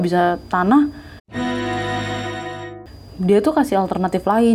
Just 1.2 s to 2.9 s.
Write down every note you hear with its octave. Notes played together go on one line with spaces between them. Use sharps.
G#1 B3 E4 F4 F#5 A#6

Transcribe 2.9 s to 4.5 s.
dia tuh kasih alternatif lain